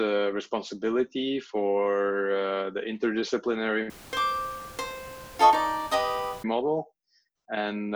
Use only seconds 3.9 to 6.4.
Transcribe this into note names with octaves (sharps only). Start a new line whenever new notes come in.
C5 D6
C5
F4 A4 D#5 C#6
D#4 D5
G4 B4 D#5 D#6